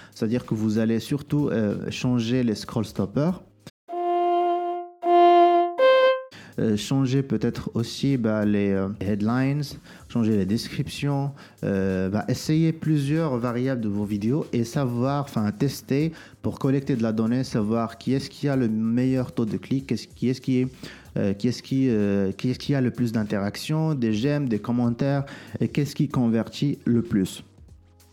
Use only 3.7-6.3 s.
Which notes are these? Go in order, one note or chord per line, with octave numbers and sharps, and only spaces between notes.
F4
F4
C5